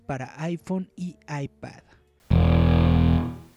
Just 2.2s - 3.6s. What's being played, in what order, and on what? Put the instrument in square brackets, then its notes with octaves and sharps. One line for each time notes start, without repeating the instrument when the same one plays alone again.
[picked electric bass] E1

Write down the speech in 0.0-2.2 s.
para iPhone y iPad.